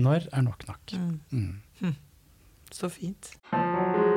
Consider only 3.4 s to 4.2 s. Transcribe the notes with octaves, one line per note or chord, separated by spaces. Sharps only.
F3
F#3
G#3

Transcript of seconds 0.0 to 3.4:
Når er nok nok? Mm. Mm. Så fint.